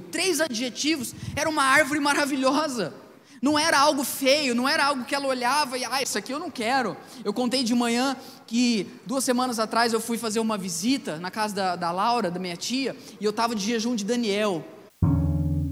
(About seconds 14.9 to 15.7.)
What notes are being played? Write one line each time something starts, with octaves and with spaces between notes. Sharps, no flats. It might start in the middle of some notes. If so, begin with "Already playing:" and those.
E2 D3 A#3 C#4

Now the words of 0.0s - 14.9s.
Três adjetivos, era uma árvore maravilhosa. Não era algo feio, não era algo que ela olhava e, ah, isso aqui eu não quero. Eu contei de manhã que duas semanas atrás eu fui fazer uma visita na casa da, da Laura, da minha tia, e eu estava de jejum de Daniel.